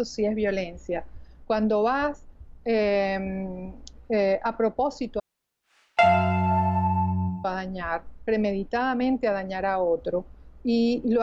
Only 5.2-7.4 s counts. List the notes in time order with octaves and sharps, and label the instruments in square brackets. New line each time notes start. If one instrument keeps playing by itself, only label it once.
[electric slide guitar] F#2 E5 [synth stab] F5 [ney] A5